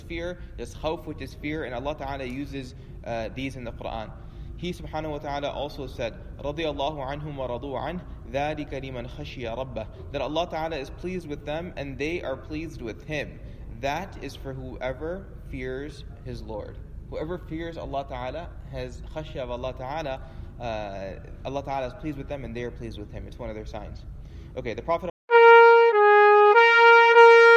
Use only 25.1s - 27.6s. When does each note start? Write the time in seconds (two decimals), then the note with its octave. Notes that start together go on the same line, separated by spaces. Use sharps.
25.31 A#4
25.92 G#4
26.54 A#4
27.15 A#4